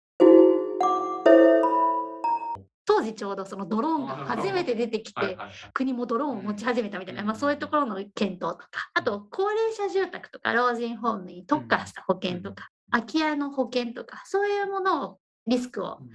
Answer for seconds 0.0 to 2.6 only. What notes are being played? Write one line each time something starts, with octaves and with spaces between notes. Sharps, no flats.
D#4 E4 F#4 G#4 C5
F#5 D6
E4 A4 C5 C#5 E5
B5
A#5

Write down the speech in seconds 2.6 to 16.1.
当時ちょうどそのドローンが初めて出てきて、国もドローンを持ち始めたみたいな、まあそういうところの検討とか、あと高齢者住宅とか老人ホームに特化した保険とか、空き家の保険とか、そういうものをリスクを